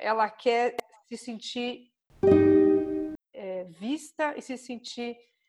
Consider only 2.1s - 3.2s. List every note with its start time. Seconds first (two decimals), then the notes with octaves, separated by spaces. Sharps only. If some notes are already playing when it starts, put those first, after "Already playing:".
2.23 G4
2.27 D#5
2.31 D#4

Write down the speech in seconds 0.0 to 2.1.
ela quer se sentir